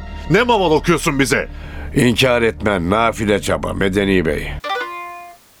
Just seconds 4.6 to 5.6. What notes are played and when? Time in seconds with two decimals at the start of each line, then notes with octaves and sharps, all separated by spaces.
4.64 D4
4.69 G4
4.75 B4
4.80 F4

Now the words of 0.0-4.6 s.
Ne mamal okuyorsun bize? İnkar etmen nafile çaba Medeni Bey.